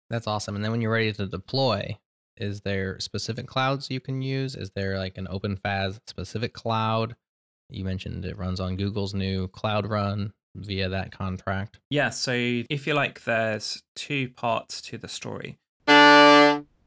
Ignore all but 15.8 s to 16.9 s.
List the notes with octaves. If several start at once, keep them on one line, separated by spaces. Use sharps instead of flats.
D3 D4